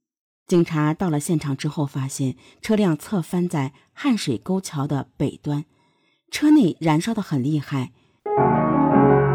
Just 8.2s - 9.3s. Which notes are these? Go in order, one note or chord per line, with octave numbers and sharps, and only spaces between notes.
G#4
D#2 D#3 F#3 F#4
F#4
D#4
C#4
D#4
C#2 C#3 F#3 C#4
F#4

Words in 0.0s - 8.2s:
警察到了现场之后，发现车辆侧翻在汉水沟桥的北端，车内燃烧的很厉害，